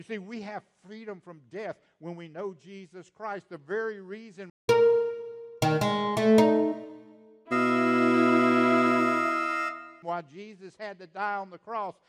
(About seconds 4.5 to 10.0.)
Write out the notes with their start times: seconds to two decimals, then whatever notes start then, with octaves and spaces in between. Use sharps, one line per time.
4.69 A#4
5.62 D#3
5.81 G#3
6.17 A3
6.38 D#4
7.51 B2 E4 D#5 F5 E6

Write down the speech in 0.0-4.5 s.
see, we have freedom from death when we know Jesus Christ. The very reason